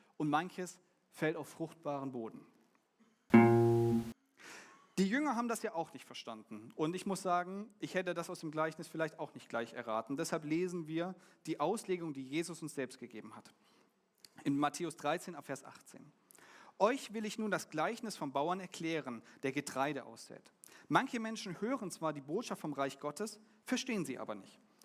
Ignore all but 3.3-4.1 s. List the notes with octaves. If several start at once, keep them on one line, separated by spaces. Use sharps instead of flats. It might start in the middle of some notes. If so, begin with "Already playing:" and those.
A#2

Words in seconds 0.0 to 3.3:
und manches fällt auf fruchtbaren Boden.